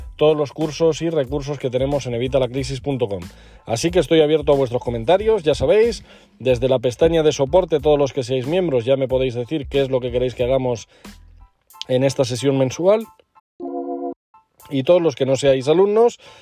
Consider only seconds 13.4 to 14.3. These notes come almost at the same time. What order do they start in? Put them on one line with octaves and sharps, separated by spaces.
F4 C#4 F5 B4